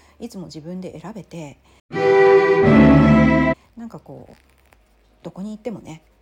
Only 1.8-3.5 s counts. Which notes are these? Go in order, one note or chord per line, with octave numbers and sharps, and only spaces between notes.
E3 G4 B4
D2 D#3 C#4 D4 E5
C4 E4